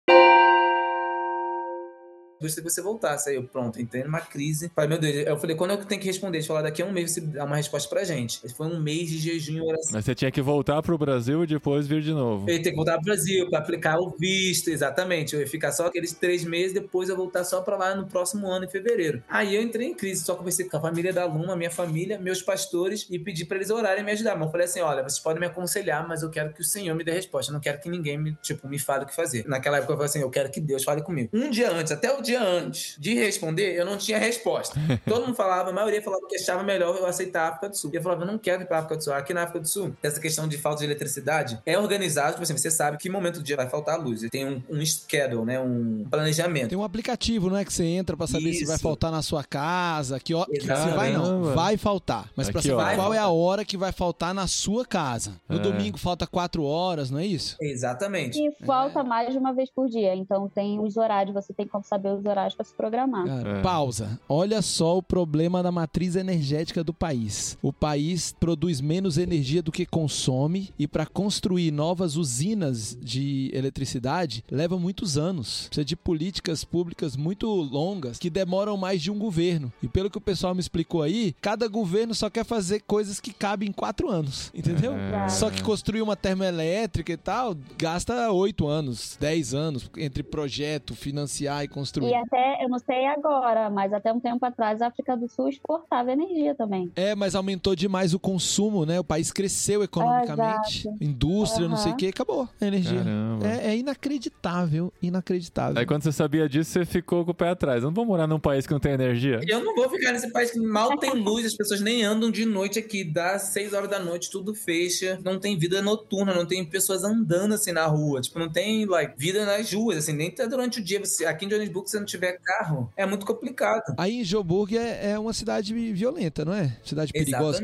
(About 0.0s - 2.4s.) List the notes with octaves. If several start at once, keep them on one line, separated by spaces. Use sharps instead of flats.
F4 C5 G5 A#5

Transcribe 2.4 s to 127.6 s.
Gostaria que você voltasse. Aí eu, pronto, entrei numa crise. Falei, meu Deus. Eu falei, quando é que eu tenho que responder? Eles falaram, daqui a um mês você dá uma resposta pra gente. Foi um mês de jejum e oração. Mas você tinha que voltar pro Brasil e depois vir de novo. Eu ia ter que voltar pro Brasil pra aplicar o visto, exatamente. Eu ia ficar só aqueles três meses, depois eu voltar só pra lá no próximo ano, em fevereiro. Aí eu entrei em crise, só conversei com a família da Luma, minha família, meus pastores, e pedi pra eles orarem e me ajudar. Mas eu falei assim: olha, vocês podem me aconselhar, mas eu quero que o Senhor me dê resposta. Eu não quero que ninguém me, tipo, me fale o que fazer. Naquela época eu falei assim: eu quero que Deus fale comigo. Um dia antes, até o dia antes de responder, eu não tinha resposta. Todo mundo falava, a maioria falava que achava melhor eu aceitar a África do Sul. E eu falava, eu não quero ir pra África do Sul. Aqui na África do Sul, essa questão de falta de eletricidade é organizado, tipo assim, você sabe que momento do dia vai faltar luz. Tem um, um schedule, né? Um planejamento. Tem um aplicativo, não é? Que você entra pra saber se vai Isso. faltar na sua casa, que, ó, se Exatamente. vai não, vai faltar. Mas pra Aqui, saber ó. qual é a hora que vai faltar na sua casa. No É. domingo falta quatro horas, não é isso? Exatamente. E falta mais de uma vez por dia. Então tem os horários, você tem como saber os horários pra se programar. Cara, É. pausa. Olha só o problema da matriz energética do país. O país produz menos energia do que consome e para construir novas usinas de eletricidade leva muitos anos. Precisa de políticas públicas muito longas que demoram mais de um governo. E pelo que o pessoal me explicou aí, cada governo só quer fazer coisas que cabem em quatro anos, entendeu? É. Só que construir uma termoelétrica tal gasta oito anos, dez anos entre projeto, financiar e construir. E até, eu não sei agora, mas até um tempo atrás a África do Sul exportava energia também. É, mas aumentou demais o consumo, né? O país cresceu economicamente, Exato. indústria, não sei o que, acabou a energia. É, é inacreditável, inacreditável. Aí quando você sabia disso, você ficou com o pé atrás. Eu não vou morar num país que não tem energia. Eu não vou ficar nesse país que mal tem luz, as pessoas nem andam de noite aqui. Dá 6 horas da noite, tudo fecha. Não tem vida noturna, não tem pessoas andando assim na rua. Tipo, não tem like, vida nas ruas, assim, nem tá durante o dia. Você, aqui em Johannesburg, se você não tiver carro, é muito complicado. Aí em Joburg é, é uma cidade violenta, não é? Cidade perigosa, Exatamente.